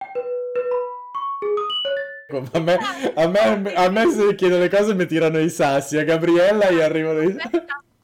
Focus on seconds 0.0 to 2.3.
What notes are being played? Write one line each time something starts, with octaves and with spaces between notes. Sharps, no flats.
G5
B4
B4
B5
C#6
G#4
D#6
F#7
C#5
A6